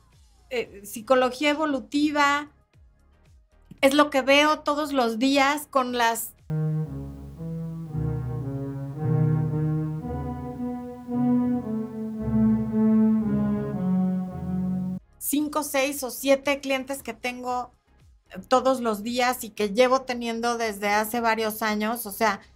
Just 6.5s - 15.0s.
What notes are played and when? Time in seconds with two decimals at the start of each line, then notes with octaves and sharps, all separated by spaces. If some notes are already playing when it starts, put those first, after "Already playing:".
Already playing: D#3
6.83 C#2 C#3
7.37 E3
7.90 C#2 B2 D#3
8.44 C#3
8.97 E2 D#3
9.02 B2
9.51 D#3
10.04 D#2 C#3 B3
10.57 B3
11.09 F#2 C#3 B3
11.64 A3
12.17 C#2 B2 A3
12.70 A3
13.23 D#2 C#3 G#3
13.76 F#3
14.30 E2 C#3 F#3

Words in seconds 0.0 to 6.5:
eh, psicología evolutiva, es lo que veo todos los días con las